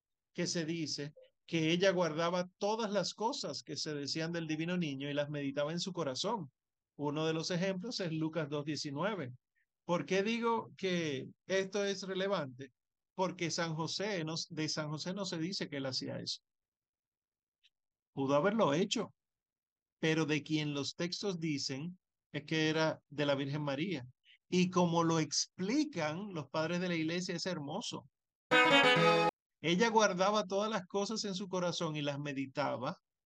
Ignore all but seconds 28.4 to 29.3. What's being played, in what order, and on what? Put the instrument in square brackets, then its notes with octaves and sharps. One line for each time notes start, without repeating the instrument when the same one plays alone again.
[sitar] B3 D#4
D#4
A#3 C#4
G#3 B3
E3 G#3